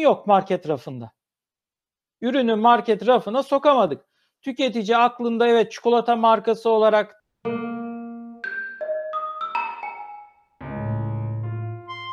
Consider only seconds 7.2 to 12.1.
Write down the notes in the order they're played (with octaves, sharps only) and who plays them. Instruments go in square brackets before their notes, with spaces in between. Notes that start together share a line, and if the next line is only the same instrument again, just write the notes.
[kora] A#3
[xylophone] G6
D#5
D#6
E6
A#5
G#5
[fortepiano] C#2 D#5
[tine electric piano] A2
[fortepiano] F4
[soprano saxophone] C6